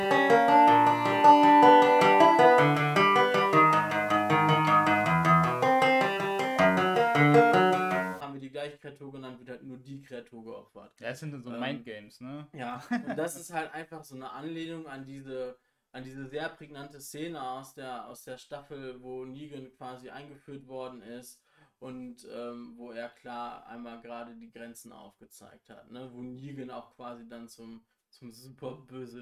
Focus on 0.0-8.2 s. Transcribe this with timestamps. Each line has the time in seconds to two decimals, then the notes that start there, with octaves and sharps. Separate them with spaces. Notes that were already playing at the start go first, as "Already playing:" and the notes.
Already playing: G3
0.11 C#4
0.30 A#3
0.48 D4
0.68 A#2
0.86 D4
1.05 G3
1.24 D4
1.43 G3
1.62 B3
1.82 D4
2.01 G3
2.20 E4
2.39 B3
2.58 D3
2.76 D3
2.96 G3
3.16 B3
3.34 G3
3.53 D#3
3.73 G#2
3.91 G#2
4.10 G#2
4.30 D#3
4.49 D#3
4.67 G#2
4.86 G#2
5.06 E2
5.25 E2
5.43 B2
5.62 C4
5.82 C4
6.01 G3
6.20 G3
6.39 C4
6.59 F#2
6.77 F#3
6.96 A#3
7.15 D3
7.34 A#3
7.53 F#3
7.72 F#3
7.91 F#2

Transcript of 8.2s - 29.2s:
haben wir die gleiche Kreatur genannt, wird halt nur die Kreatur geopfert. Ja, es sind dann so ähm, Mindgames, ne? Ja, und das ist halt einfach so eine Anlehnung an diese an diese sehr prägnante Szene aus der, aus der Staffel, wo Negan quasi eingeführt worden ist und ähm, wo er klar einmal gerade die Grenzen aufgezeigt hat, ne? wo Negan auch quasi dann zum, zum super